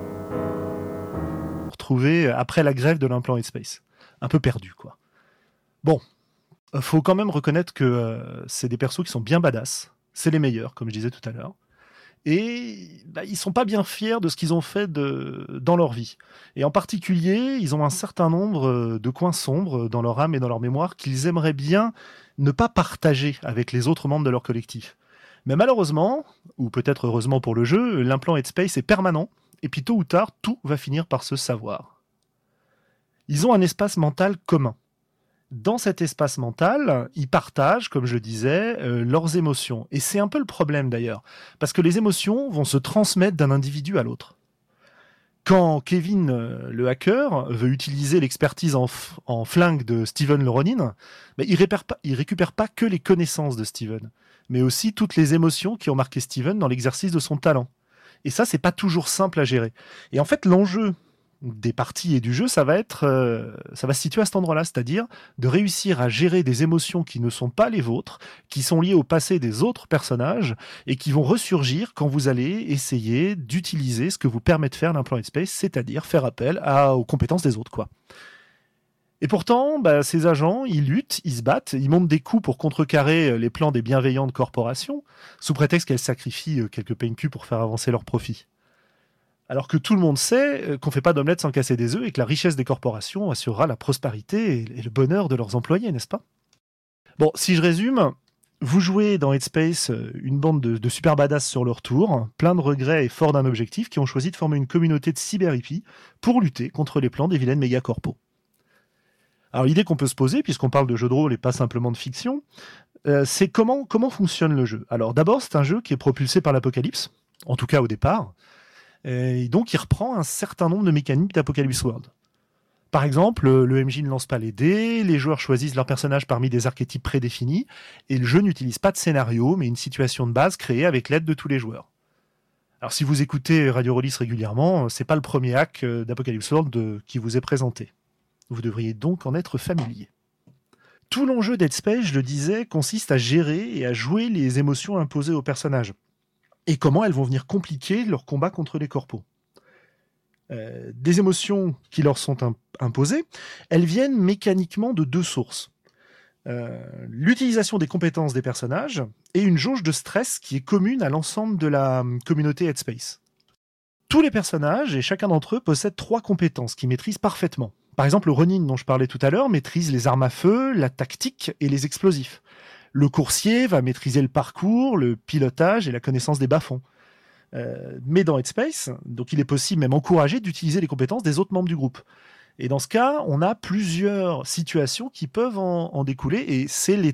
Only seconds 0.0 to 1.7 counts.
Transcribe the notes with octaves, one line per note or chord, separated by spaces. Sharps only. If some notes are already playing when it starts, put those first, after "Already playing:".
Already playing: G1 F#2 D#3 G#3 B3
G1 F#2 D#3 G#3 B3
E1 E2 C3 D#3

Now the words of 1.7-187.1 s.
retrouvés après la grève de l'implant Headspace. Un peu perdu, quoi. Bon, faut quand même reconnaître que c'est des persos qui sont bien badass, c'est les meilleurs, comme je disais tout à l'heure et bah, ils sont pas bien fiers de ce qu'ils ont fait dans leur vie. Et en particulier, ils ont un certain nombre euh, de coins sombres dans leur âme et dans leur mémoire qu'ils aimeraient bien ne pas partager avec les autres membres de leur collectif. Mais malheureusement, ou peut-être heureusement pour le jeu, l'implant Headspace est permanent, et puis tôt ou tard, tout va finir par se savoir. Ils ont un espace mental commun dans cet espace mental, ils partagent, comme je disais, euh, leurs émotions. Et c'est un peu le problème d'ailleurs, parce que les émotions vont se transmettre d'un individu à l'autre. Quand Kevin, euh, le hacker, veut utiliser l'expertise en, flingue de Steven le Ronin, ben, il, récupère pas, il récupère pas que les connaissances de Steven, mais aussi toutes les émotions qui ont marqué Steven dans l'exercice de son talent. Et ça, c'est pas toujours simple à gérer. Et en fait, l'enjeu des parties et du jeu, ça va être, euh, ça va se situer à cet endroit-là, c'est-à-dire de réussir à gérer des émotions qui ne sont pas les vôtres, qui sont liées au passé des autres personnages et qui vont ressurgir quand vous allez essayer d'utiliser ce que vous permet de faire l'implant Space, c'est-à-dire faire appel aux compétences des autres, quoi. Et pourtant, bah, ces agents, ils luttent, ils se battent, ils montent des coups pour contrecarrer les plans des bienveillantes corporations, sous prétexte qu'elles sacrifient euh, quelques PNQ pour faire avancer leurs profits. Alors que tout le monde sait euh, qu'on fait pas d'omelette sans casser des œufs et que la richesse des corporations assurera la prospérité et le bonheur de leurs employés, n'est-ce pas? Bon, si je résume, vous jouez dans Headspace euh, une bande de, super badass sur leur tour, plein de regrets et forts d'un objectif, qui ont choisi de former une communauté de cyber hippies pour lutter contre les plans des vilaines méga corpos. Alors l'idée qu'on peut se poser, puisqu'on parle de jeu de rôle et pas simplement de fiction, euh, c'est comment fonctionne le jeu? Alors d'abord, c'est un jeu qui est propulsé par l'apocalypse, en tout cas au départ, et donc, il reprend un certain nombre de mécaniques d'Apocalypse World. Par exemple, le MJ ne lance pas les dés, les joueurs choisissent leur personnage parmi des archétypes prédéfinis, et le jeu n'utilise pas de scénario, mais une situation de base créée avec l'aide de tous les joueurs. Alors si vous écoutez Radio Rollis régulièrement, c'est pas le premier hack euh, d'Apocalypse World qui vous est présenté. Vous devriez donc en être familier. Tout l'enjeu Dead Space, je le disais, consiste à gérer et à jouer les émotions imposées aux personnages et comment elles vont venir compliquer leur combat contre les corpos. Euh, des émotions qui leur sont imposées, elles viennent mécaniquement de deux sources. Euh, l'utilisation des compétences des personnages et une jauge de stress qui est commune à l'ensemble de la hum, communauté Headspace. Tous les personnages et chacun d'entre eux possèdent trois compétences qu'ils maîtrisent parfaitement. Par exemple, le Ronin dont je parlais tout à l'heure maîtrise les armes à feu, la tactique et les explosifs. Le coursier va maîtriser le parcours, le pilotage et la connaissance des bas-fonds. Euh, mais dans Headspace, donc il est possible, même encouragé, d'utiliser les compétences des autres membres du groupe. Et dans ce cas, on a plusieurs situations qui peuvent en, découler, et c'est les